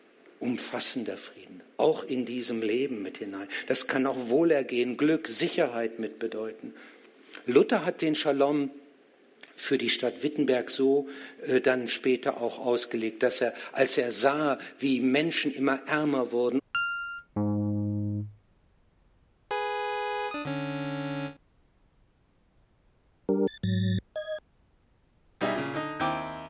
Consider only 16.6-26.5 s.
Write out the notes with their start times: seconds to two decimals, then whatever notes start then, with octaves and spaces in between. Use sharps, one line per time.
16.75 F6
17.36 G#2
19.51 G#4 B4 G#5
20.31 D4 D#6
20.45 D3 C#4
23.29 G3 D4 G4 A#4
23.47 A6
23.63 G#2 F#3 A6 A#6
24.16 D#5 G#6
25.41 B1 G3 D#4 G#4 E5 E6
25.55 A#2 C#3
25.74 D3 D#4
26.00 D#2 C4 E4 G5 D6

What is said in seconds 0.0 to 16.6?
umfassender Frieden, auch in diesem Leben mit hinein. Das kann auch Wohlergehen, Glück, Sicherheit mit bedeuten. Luther hat den Shalom für die Stadt Wittenberg so äh, dann später auch ausgelegt, dass er, als er sah, wie Menschen immer ärmer wurden